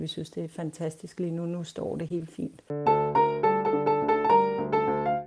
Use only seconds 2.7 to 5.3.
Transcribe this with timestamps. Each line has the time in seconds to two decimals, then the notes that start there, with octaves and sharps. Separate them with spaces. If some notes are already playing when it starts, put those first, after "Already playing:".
Already playing: D3
2.86 D2 A4 A5
3.15 D2 A#4 A#5
3.43 G3 A4 A5
3.65 A4 A5
3.73 D3
3.86 A4 A5
4.01 D2
4.08 A4 A5
4.24 A5
4.29 G3 A#4 A#5
4.58 D2
4.72 A4 A5
4.87 D2
5.06 F5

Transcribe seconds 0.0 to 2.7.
vi synes, det er fantastisk lige nu. Nu står det helt fint.